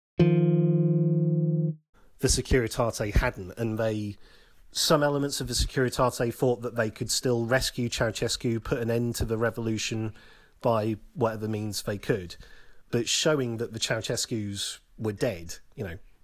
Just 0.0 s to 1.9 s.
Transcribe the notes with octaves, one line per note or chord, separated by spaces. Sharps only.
D#3 F3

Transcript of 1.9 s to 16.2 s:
the Securitate hadn't, and they some elements of the Securitate thought that they could still rescue Ceausescu, put an end to the revolution by whatever means they could, but showing that the Ceausescu's were dead, you know,